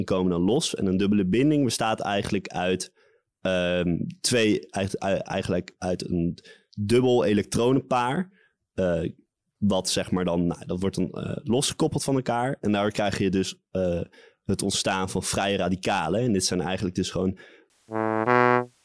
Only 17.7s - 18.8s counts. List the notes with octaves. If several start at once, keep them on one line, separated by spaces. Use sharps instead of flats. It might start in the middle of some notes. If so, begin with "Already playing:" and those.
A2
B2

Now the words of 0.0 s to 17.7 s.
komen dan los. En een dubbele binding bestaat eigenlijk uit ehm, twee, eigenlijk uit een dubbel elektronenpaar. Eh, wat zeg maar dan, nou, dat wordt dan eh, losgekoppeld van elkaar. En daar krijg je dus eh, het ontstaan van vrije radicalen. En dit zijn eigenlijk dus gewoon